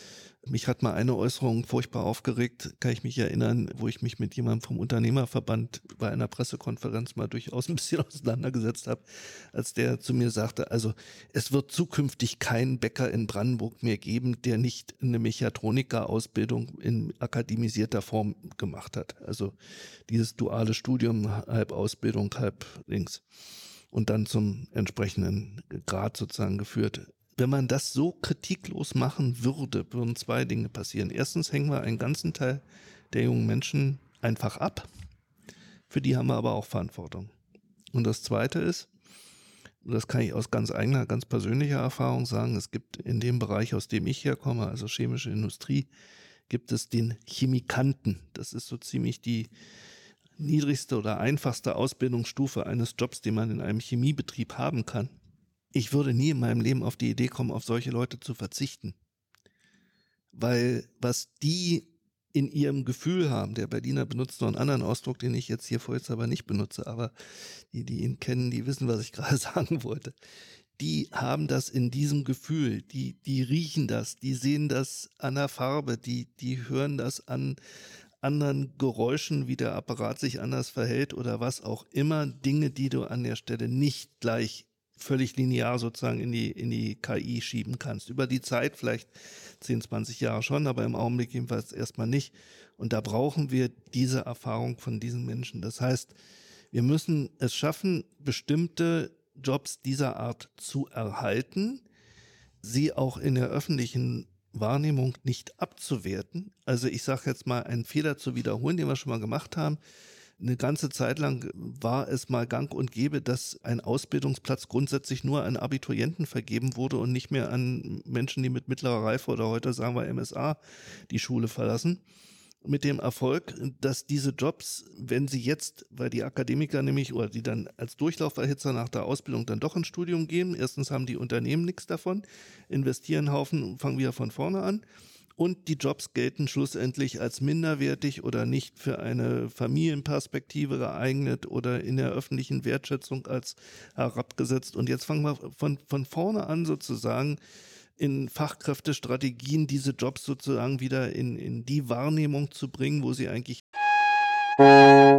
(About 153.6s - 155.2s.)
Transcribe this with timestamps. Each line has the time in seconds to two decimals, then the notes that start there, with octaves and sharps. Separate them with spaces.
153.77 G#5
154.59 C#3 G#5